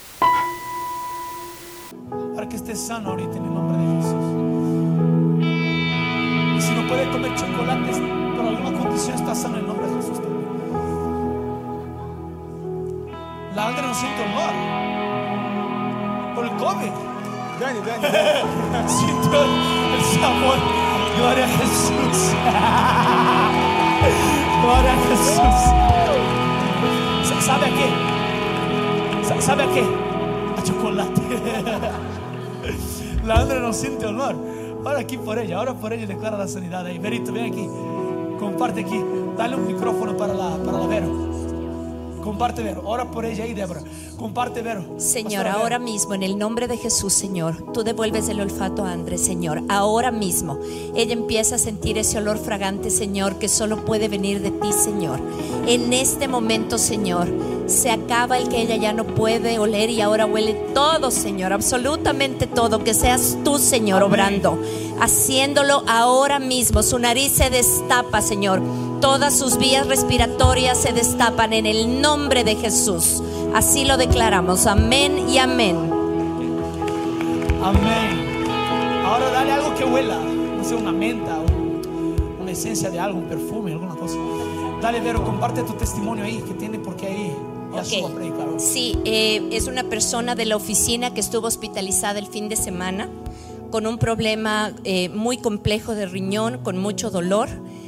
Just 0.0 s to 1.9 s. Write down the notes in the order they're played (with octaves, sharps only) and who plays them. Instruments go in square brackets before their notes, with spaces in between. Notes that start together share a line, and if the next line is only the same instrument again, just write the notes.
[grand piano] B5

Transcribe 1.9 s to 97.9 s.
Para que estés sano ahorita en el nombre de Jesús. Y si no puede comer chocolates por alguna condición, está sano en el nombre de Jesús también. La Andrea no siente olor. Por el COVID. Sintió el sabor. Gloria a Jesús. Gloria a Jesús. Sa- ¿Sabe a qué? Sa- ¿Sabe a qué? A chocolate. La Andrea no siente olor. Ahora aquí por ella, ahora por ella declara la sanidad ahí. Verito, ven aquí. Comparte aquí. Dale un micrófono para la, para la Vero. Comparte Vero. Ora por ella ahí, Débora. Comparte Vero. Señor, Pastora ahora mismo, en el nombre de Jesús, Señor, tú devuelves el olfato a Andrés, Señor. Ahora mismo, ella empieza a sentir ese olor fragante, Señor, que solo puede venir de ti, Señor. En este momento, Señor, se acaba el que ella ya no puede oler y ahora huele todo, Señor, absolutamente todo. Que seas tú, Señor, obrando, haciéndolo ahora mismo. Su nariz se destapa, Señor. Todas sus vías respiratorias se destapan en el nombre de Jesús. Así lo declaramos. Amén y amén. Amén. Ahora dale algo que huela. No sé, una menta, un- una esencia de algo, un perfume, alguna cosa. Dale, Vero, comparte tu testimonio ahí, que tiene porque ahí predicar. Sí, eh, es una persona de la oficina que estuvo hospitalizada el fin de semana con un problema eh, muy complejo de riñón, con mucho dolor.